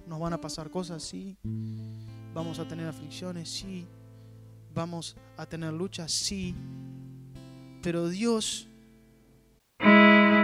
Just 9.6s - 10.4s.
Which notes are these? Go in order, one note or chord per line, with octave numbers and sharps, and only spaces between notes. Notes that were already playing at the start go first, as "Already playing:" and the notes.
G#3 E4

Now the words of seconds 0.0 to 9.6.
Nos van a pasar cosas, sí. Vamos a tener aflicciones, sí vamos a tener luchas, sí, pero Dios